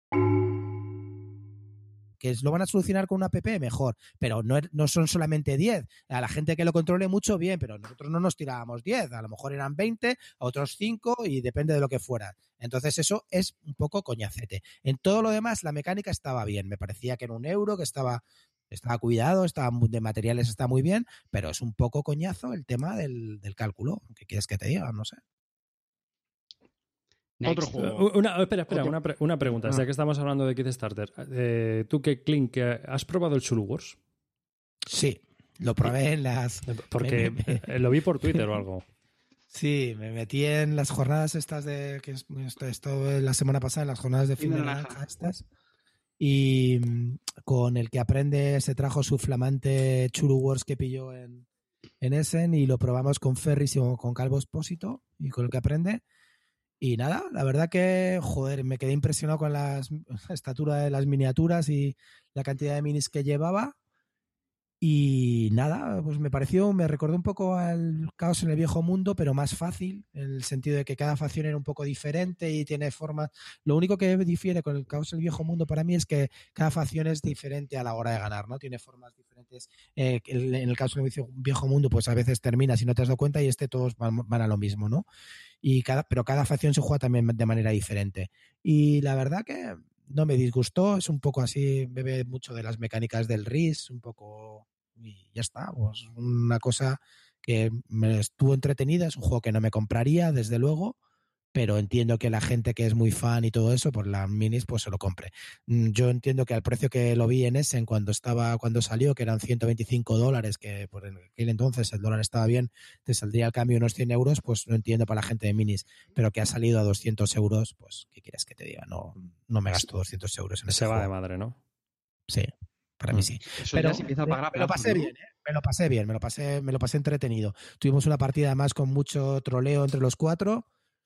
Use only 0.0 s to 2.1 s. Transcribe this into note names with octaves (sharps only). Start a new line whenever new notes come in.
G#2 D4 F#4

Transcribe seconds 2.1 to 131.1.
Que lo van a solucionar con una app, mejor. Pero no, no son solamente 10. A la gente que lo controle mucho, bien, pero nosotros no nos tirábamos 10. A lo mejor eran 20, a otros 5 y depende de lo que fuera. Entonces, eso es un poco coñacete. En todo lo demás, la mecánica estaba bien. Me parecía que en un euro, que estaba estaba cuidado, estaba de materiales está muy bien, pero es un poco coñazo el tema del, cálculo. ¿Qué quieres que te diga? No sé. Otro juego. Una, espera, espera, una, pregunta. Ya ah. que estamos hablando de Kickstarter, eh, ¿tú qué Clink, has probado el Chulu Wars? Sí, lo probé en las. Porque lo vi por Twitter o algo. Sí, me metí en las jornadas estas de. que esto, la semana pasada, en las jornadas de fin de naranja estas y mm, con el que aprende se trajo su flamante Churu Wars que pilló en, en Essen y lo probamos con Ferris y con Calvo Espósito y con el que aprende. Y nada, la verdad que, joder, me quedé impresionado con la estatura de las miniaturas y la cantidad de minis que llevaba. Y nada, pues me pareció, me recordó un poco al caos en el viejo mundo, pero más fácil, en el sentido de que cada facción era un poco diferente y tiene formas. Lo único que difiere con el caos en el viejo mundo para mí es que cada facción es diferente a la hora de ganar, ¿no? Tiene formas diferentes. Eh, en el caso del viejo mundo, pues a veces termina si no te has dado cuenta y este todos van, a lo mismo, ¿no? Y cada, pero cada facción se juega también de manera diferente. Y la verdad que no me disgustó, es un poco así, bebe mucho de las mecánicas del RIS, un poco y ya está, pues una cosa que me estuvo entretenida, es un juego que no me compraría, desde luego, pero entiendo que la gente que es muy fan y todo eso, por las minis, pues se lo compre. Mm, yo entiendo que al precio que lo vi en Essen cuando estaba, cuando salió, que eran 125 dólares, que por aquel entonces el dólar estaba bien, te saldría al cambio unos 100 euros, pues no entiendo para la gente de minis, pero que ha salido a 200 euros, pues, ¿qué quieres que te diga? No, no me gasto 200 euros en ese Se va de madre, ¿no? Sí. Para mí mm. sí. Pero me, lo pasé bien, ¿eh? Me lo pasé bien, me lo pasé, me lo pasé entretenido. Tuvimos una partida además con mucho troleo entre los cuatro